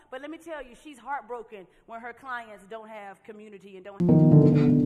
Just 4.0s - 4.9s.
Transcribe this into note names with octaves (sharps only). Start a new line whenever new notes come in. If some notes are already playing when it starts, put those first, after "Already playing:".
Already playing: F3
D#3
B2
D3
D#3
D3
B2
D3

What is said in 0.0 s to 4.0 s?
But let me tell you, she's heartbroken when her clients don't have community and don't